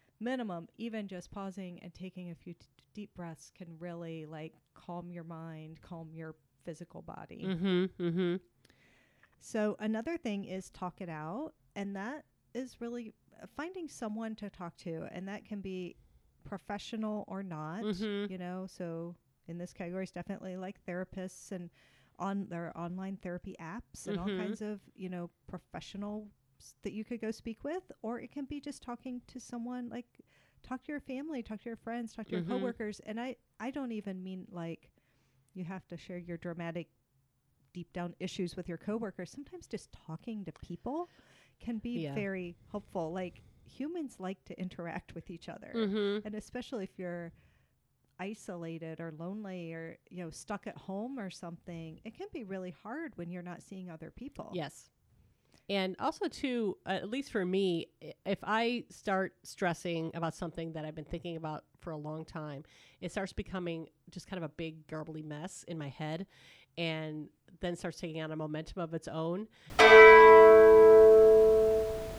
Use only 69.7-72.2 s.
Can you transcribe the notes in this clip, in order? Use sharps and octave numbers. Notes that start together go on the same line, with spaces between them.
A3 E4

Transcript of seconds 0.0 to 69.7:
minimum, even just pausing and taking a few t- deep breaths can really like calm your mind, calm your physical body. Mm-hmm. Mm-hmm. So another thing is talk it out, and that is really uh, finding someone to talk to, and that can be professional or not. Mhm. You know, so in this category is definitely like therapists and on their online therapy apps and all Mhm. kinds of you know professionals that you could go speak with, or it can be just talking to someone like talk to your family, talk to your friends, talk to your Mhm. coworkers, and I I don't even mean like you have to share your dramatic deep down issues with your coworkers. Sometimes just talking to people can be Yeah. very helpful. Like humans like to interact with each other. Mm-hmm. And especially if you're isolated or lonely or you know stuck at home or something, it can be really hard when you're not seeing other people. Yes. And also, too, uh, at least for me, if I start stressing about something that I've been thinking about for a long time, it starts becoming just kind of a big, garbly mess in my head. and then starts taking on a momentum of its own.